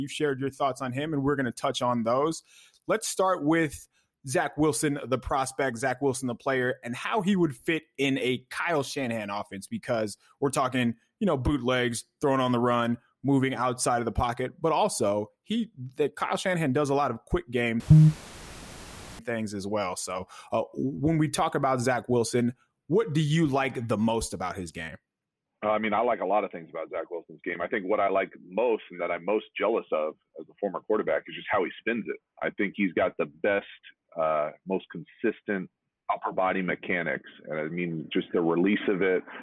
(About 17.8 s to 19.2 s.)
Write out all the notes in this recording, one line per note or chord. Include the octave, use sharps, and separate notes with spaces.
D#3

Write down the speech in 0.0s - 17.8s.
You've shared your thoughts on him, and we're going to touch on those. Let's start with Zach Wilson, the prospect, Zach Wilson, the player, and how he would fit in a Kyle Shanahan offense because we're talking, you know, bootlegs, throwing on the run, moving outside of the pocket, but also he that Kyle Shanahan does a lot of quick game